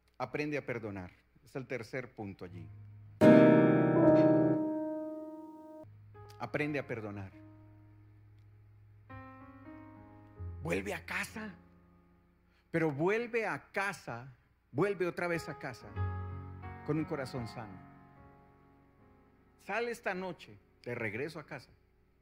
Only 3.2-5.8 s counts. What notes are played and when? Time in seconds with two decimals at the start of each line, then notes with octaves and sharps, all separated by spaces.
3.21 D2 C3 E3 G3 A#3 D#4
3.96 E4
4.03 D#4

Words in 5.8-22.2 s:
Aprende a perdonar. Vuelve a casa. Pero vuelve a casa, vuelve otra vez a casa con un corazón sano. Sale esta noche de regreso a casa,